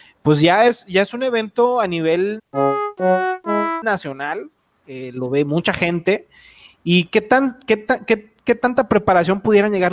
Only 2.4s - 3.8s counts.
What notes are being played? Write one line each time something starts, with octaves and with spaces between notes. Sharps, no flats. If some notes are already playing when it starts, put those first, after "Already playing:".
C#3 G#4
F#3 F#4
G#3 E4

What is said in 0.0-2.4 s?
pues ya es, ya es un evento a nivel